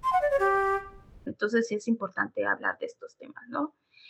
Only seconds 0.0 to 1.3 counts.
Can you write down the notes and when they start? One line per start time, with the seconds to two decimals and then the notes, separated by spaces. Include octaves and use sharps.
0.04 C6
0.13 F#5
0.22 D5
0.31 C#5
0.39 G4